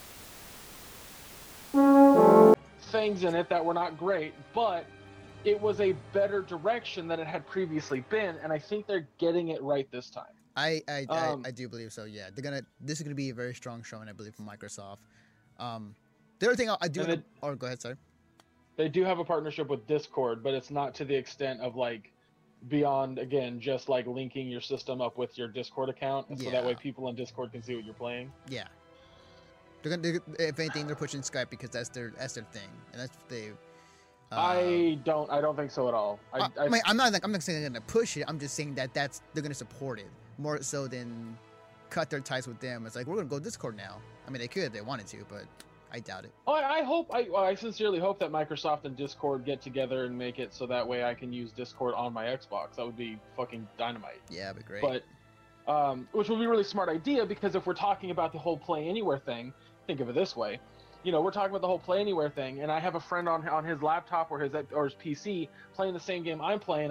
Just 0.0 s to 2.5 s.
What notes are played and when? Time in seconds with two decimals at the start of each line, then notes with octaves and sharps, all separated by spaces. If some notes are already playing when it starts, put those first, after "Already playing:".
1.74 C#4
2.14 F3 G3 A3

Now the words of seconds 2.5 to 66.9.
things in it that were not great, but it was a better direction than it had previously been, and I think they're getting it right this time. I I, Um, I I do believe so. Yeah, they're gonna. This is gonna be a very strong showing, I believe, from Microsoft. Um, the other thing I, I do. Wanna- it- oh, go ahead, sorry. They do have a partnership with Discord, but it's not to the extent of like beyond again just like linking your system up with your Discord account, and so that way people on Discord can see what you're playing. Yeah. They're gonna. They're, if anything, they're pushing Skype because that's their that's their thing, and that's what they. Uh, I don't. I don't think so at all. I, I, I, I mean, I'm not. like- I'm not saying they're gonna push it. I'm just saying that that's they're gonna support it more so than cut their ties with them. It's like we're gonna go Discord now. I mean, they could if they wanted to, but I doubt it. Oh, I, I hope. I, I sincerely hope that Microsoft and Discord get together and make it so that way I can use Discord on my Xbox. That would be fucking dynamite. Yeah, it'd be great. But, um, which would be a really smart idea because if we're talking about the whole Play Anywhere thing, think of it this way. You know, we're talking about the whole Play Anywhere thing, and I have a friend on on his laptop or his or his PC playing the same game I'm playing,